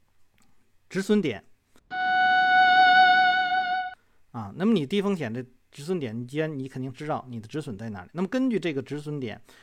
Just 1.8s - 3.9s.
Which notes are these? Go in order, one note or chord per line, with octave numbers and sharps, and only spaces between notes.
F#5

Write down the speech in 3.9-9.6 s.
啊，那么你低风险的止损点，你既然你肯定知道你的止损在哪里，那么根据这个止损点